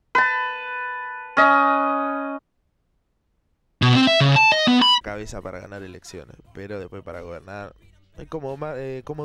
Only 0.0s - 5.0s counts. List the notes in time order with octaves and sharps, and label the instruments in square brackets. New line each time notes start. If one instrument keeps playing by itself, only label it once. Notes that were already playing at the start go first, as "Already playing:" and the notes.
[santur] B4 A5
C#4 D#5
[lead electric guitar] B2
C4
E5
C#3
A5
D#5
B3
B5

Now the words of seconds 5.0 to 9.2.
cabeza para ganar elecciones, pero después para gobernar... Es como, eh, como